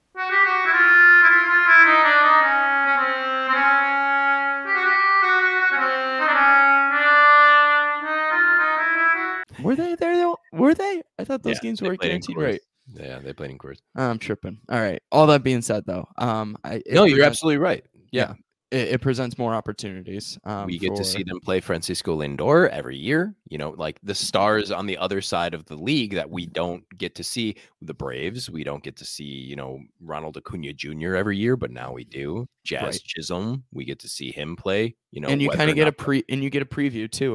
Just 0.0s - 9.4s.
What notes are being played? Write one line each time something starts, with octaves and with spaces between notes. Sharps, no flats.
F#4
G4
F#4
E4
F4
E4
F4
F4
E4
D#4
D4
D#4
C#4
C#4
C4
C4
C#4
G4
F#4
G4
F#4
F#4
F#4
C#4
C4
D#4
D4
C#4
D4
D#4
F4
D#4
E4
E4
F#4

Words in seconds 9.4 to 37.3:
were they there though? Were they? I thought those Yeah, games were guaranteed right. Yeah, they played in Coors. I'm tripping. All right. All that being said, though, um, I, No, you're absolutely right. Yeah, it, it presents more opportunities. Um, we get to see them play Francisco Lindor every year. You know, like the stars on the other side of the league that we don't get to see. The Braves, we don't get to see. You know, Ronald Acuna Jr. every year, but now we do. Jazz Right. Chisholm, we get to see him play. You know, and you kind of get a pre and you get a preview too